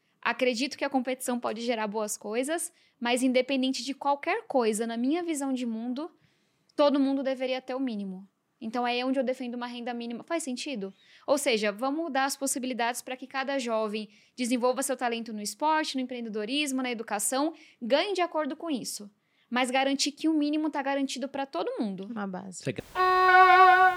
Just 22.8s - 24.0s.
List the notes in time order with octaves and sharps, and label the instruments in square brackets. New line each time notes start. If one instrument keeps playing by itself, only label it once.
[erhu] F#4
[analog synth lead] F#5